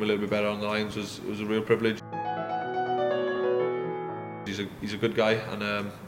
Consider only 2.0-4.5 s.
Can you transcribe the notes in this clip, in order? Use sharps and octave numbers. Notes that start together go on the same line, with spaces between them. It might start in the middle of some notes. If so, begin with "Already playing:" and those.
Already playing: A2 E3
E3 G#5
F#5
E3 E5
F#5
B2 F#5
F#5
B2 F#5
D5
B2 C#5
C#5
B2
B4
E3 A4
E3
A2